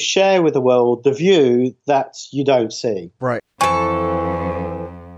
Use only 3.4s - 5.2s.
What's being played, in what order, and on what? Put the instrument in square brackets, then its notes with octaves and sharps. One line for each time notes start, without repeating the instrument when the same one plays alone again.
[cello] F2 [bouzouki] E3 A4 [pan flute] C5 [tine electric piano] C#6